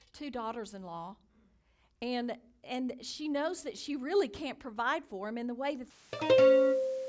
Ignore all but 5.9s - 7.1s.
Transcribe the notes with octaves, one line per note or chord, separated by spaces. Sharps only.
D5
D#4
C5
C#4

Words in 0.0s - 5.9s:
two daughters in law. And, and she knows that she really can't provide for them in the way that